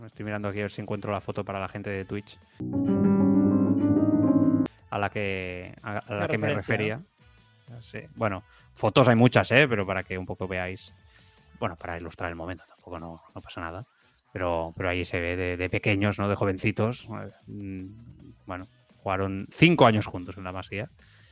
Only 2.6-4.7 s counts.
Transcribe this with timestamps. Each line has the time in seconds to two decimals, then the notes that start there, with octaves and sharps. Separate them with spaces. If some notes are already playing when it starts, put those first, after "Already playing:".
Already playing: B1
2.73 G#2 C#4
2.88 G3
2.96 G#1
3.04 G3
3.19 G#2 C#4
3.34 D4
3.42 G#2
3.51 C4
3.65 A2 C#4
3.81 D4
3.88 A1
3.96 D#4
4.12 A1 D4
4.23 C4
4.27 C#4
4.35 E3
4.42 C4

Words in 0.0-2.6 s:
Estoy mirando aquí a ver si encuentro la foto para la gente de Twitch